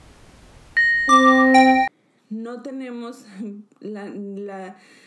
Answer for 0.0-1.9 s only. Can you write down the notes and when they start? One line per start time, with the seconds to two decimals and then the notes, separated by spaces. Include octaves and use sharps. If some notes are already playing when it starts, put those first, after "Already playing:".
0.77 A#6
1.09 C4 D6
1.54 G5